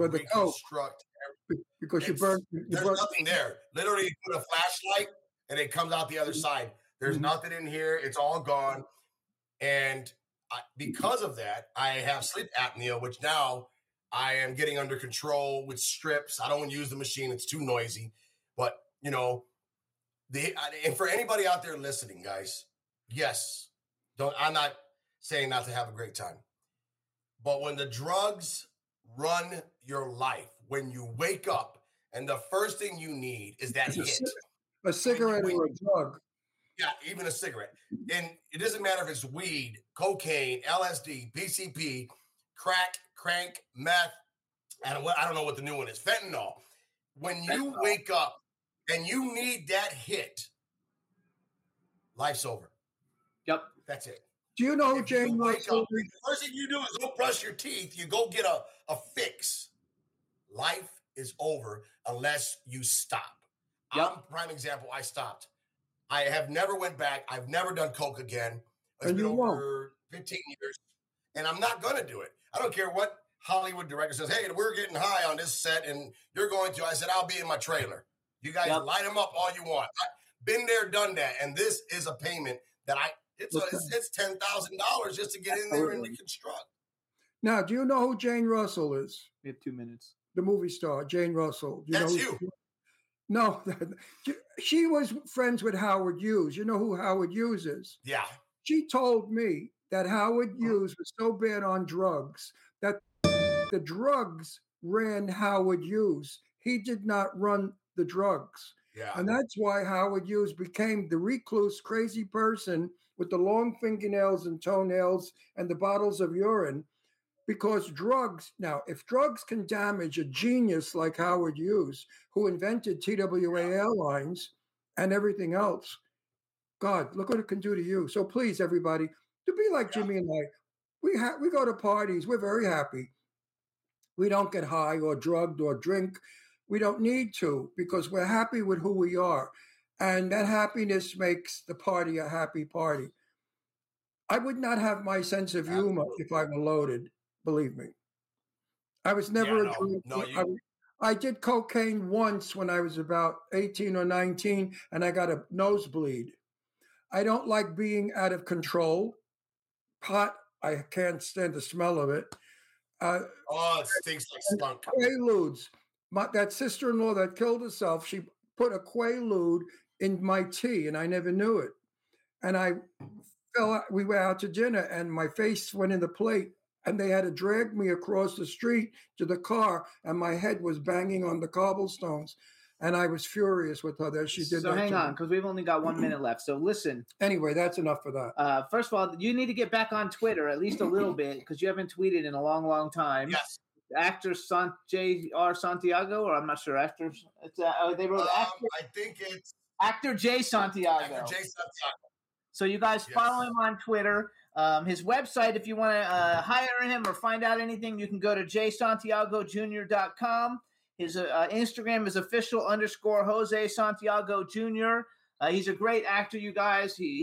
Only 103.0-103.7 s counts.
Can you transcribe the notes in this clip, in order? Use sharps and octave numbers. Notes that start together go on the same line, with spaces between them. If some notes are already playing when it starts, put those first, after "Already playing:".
D5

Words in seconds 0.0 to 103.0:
For the reconstruct. because you It's- burn. You There's burn nothing there. Literally, you put a flashlight and it comes out the other side. There's Mhm. nothing in here. It's all gone. And I, because of that, I have sleep apnea, which now I am getting under control with strips. I don't use the machine; it's too noisy. But you know, the and for anybody out there listening, guys, yes, don't. I'm not saying not to have a great time, but when the drugs run your life, when you wake up and the first thing you need is that It's hit. cig- a cigarette or a drug. Yeah, even a cigarette. And it doesn't matter if it's weed, cocaine, LSD, PCP, crack, crank, meth, and what I don't know what the new one is, fentanyl. When you Fentanyl. wake up and you need that hit, life's over. Yep. That's it. Do you know who If you Jane wake the first thing you do is go brush your teeth. You go get a, a fix. Life is over unless you stop. Yep. I'm prime example. I stopped. I have never went back. I've never done coke again. It's And been you won't. over 15 years, and I'm not going to do it. I don't care what Hollywood director says. Hey, we're getting high on this set, and you're going to. I said I'll be in my trailer. You guys Yep. light them up all you want. I, been there, done that, and this is a payment that I. It's a, it's, it's ten thousand dollars just to get in there and reconstruct. Now, do you know who Jane Russell is? We have two minutes. The movie star, Jane Russell. Do That's know you. No, she was friends with Howard Hughes. You know who Howard Hughes is? Yeah, She told me that Howard Hughes was so bad on drugs that